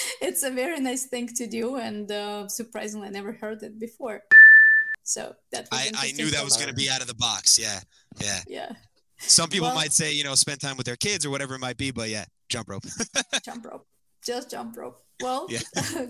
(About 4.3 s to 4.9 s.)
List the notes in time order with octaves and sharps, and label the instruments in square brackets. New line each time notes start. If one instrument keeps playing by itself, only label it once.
[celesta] A6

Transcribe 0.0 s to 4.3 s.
it's a very nice thing to do, and uh, surprisingly, I never heard it before.